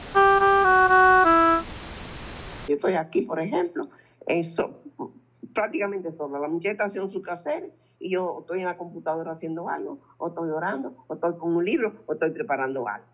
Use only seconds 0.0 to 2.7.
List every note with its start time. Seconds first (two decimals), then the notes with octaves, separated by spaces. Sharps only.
0.15 G4
0.40 G4
0.64 F#4
0.88 F#4
1.25 E4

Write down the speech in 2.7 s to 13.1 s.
Yo estoy aquí, por ejemplo, eso, prácticamente sola. La muchacha está haciendo su quehacer y yo estoy en la computadora haciendo algo, o estoy orando, o estoy con un libro, o estoy preparando algo.